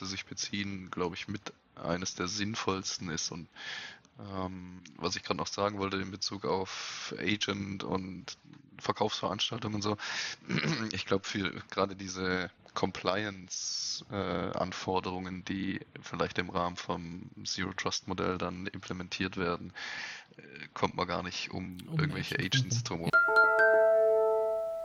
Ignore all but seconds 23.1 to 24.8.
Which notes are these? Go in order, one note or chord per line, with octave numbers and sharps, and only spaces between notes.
E5 F6
A4
F6
E5
A3 G6
A4